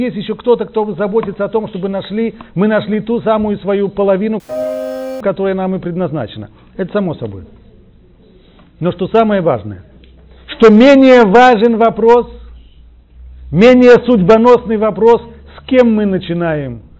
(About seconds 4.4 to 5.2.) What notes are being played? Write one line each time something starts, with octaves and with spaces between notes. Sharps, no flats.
C4 D#5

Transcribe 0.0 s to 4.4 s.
есть еще кто-то, кто заботится о том, чтобы нашли, мы нашли ту самую свою половину,